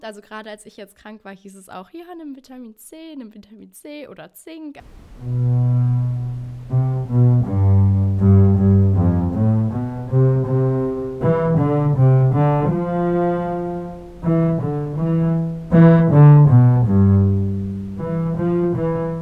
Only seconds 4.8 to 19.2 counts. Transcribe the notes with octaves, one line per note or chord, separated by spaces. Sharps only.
B2
C3
B2
G2
G2
G2
F2
A2
B2
C3
C3
E3
D3
C3
D3
F3
E3
D3
E3
E3
D3
B2
G2
E3
F3
E3